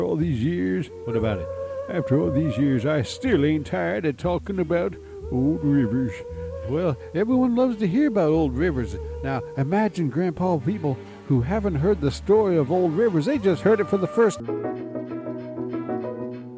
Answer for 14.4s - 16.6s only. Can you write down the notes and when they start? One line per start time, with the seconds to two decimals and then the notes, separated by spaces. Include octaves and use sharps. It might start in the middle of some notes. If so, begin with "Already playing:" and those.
Already playing: A#2
14.48 E4 G#4
14.63 B2 D#4 F#4
14.80 E4
14.95 B2 D#4
15.11 E4
15.26 B2 D#4
15.57 B2 E4
15.73 E4
15.88 A#2 D#4 F#4
16.04 B4 D#5
16.20 B2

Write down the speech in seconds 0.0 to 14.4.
all these years, what about it? After all these years, I still ain't tired of talking about Old Rivers. Well, everyone loves to hear about Old Rivers. Now, imagine, Grandpa, people who haven't heard the story of Old Rivers. They just heard it for the first